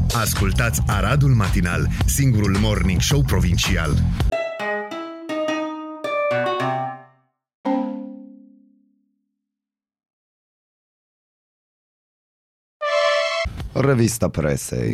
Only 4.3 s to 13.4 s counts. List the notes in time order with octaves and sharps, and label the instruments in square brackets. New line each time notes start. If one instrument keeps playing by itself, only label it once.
[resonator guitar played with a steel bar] E5
G#3
E4
D#4
D#4
D5
B2
F#4
C3
[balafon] G#3 B3 C#4 C5 G5 A5
[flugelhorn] D5 [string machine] E5 C6 C#6